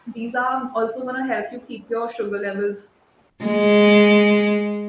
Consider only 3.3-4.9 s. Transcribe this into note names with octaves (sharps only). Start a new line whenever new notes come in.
G#3